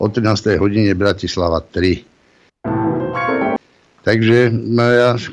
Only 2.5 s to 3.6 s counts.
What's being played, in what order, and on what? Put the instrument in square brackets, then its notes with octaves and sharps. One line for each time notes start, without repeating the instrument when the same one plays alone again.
[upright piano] C2 A2 E3 A5
E2 B2 D#3
C5
F5 C6 C#6 F6 G#6 C#7
C4 E4 A4 A#4 C5 D5
G#2 A#3 C#4 G4 E5 G5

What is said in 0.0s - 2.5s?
o 13. hodine Bratislava 3.